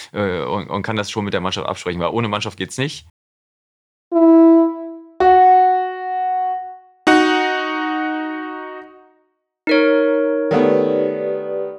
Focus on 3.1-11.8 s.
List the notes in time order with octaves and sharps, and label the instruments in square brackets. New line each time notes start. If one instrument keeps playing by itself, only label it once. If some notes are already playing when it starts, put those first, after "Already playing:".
[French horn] E4
[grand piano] F#4
[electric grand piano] D#4 F#4 F#5
[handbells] D#4 A#4 C#5
[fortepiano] D#3 A3 B3 [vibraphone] G4 B4 D5